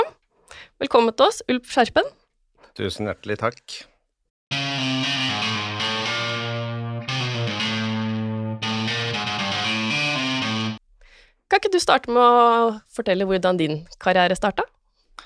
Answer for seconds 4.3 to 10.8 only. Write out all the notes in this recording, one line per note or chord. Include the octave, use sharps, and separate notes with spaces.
C#3
C3
C#3
C3
G#2
A2
G#2
A2
A#2
C3
B2
A#2
G#2
A2
A2
A#2
G#2
G#2
G2
G#2
A2
D3
C3
A2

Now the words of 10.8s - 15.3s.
Kan ikke du starte med å fortelle hvordan din karriere starta?